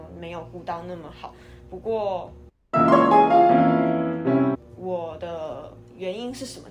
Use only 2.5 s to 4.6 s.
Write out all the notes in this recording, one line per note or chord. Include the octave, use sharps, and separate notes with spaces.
C#2 C#3 E3 A#3 E4 E5 E6
C6
C#5 C#6
G#4 G#5
F4 F5
F2 E3 A#3 C#4 E4
C3 G3 C#4 E4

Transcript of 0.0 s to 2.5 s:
没有顾到那么好。不过。